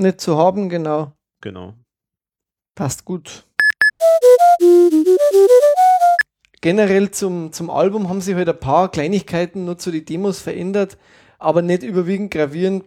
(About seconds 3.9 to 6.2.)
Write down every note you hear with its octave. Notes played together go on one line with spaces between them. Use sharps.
E5
B4
F5
F4
D#4
F#4
D5
G4
B4
D5
F#5
F5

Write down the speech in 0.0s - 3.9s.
Nicht zu haben, genau. Genau. Passt gut.